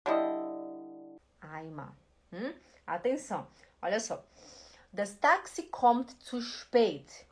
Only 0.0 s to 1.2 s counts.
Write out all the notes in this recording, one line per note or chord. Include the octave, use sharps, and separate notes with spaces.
D3 G3 E4 D#5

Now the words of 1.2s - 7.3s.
Eimer. Hum? Atenção, olha só. Das Taxi kommt zu spät.